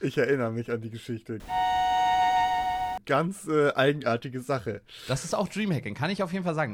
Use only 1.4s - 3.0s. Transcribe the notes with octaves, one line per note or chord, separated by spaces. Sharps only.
F#5 A#5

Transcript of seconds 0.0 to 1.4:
Ich erinnere mich an die Geschichte.